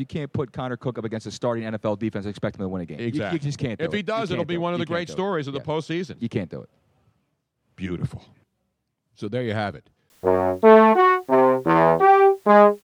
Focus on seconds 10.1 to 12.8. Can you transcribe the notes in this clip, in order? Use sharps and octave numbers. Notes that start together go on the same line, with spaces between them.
F#2
A3
F#4
C3
E2
G4
G#3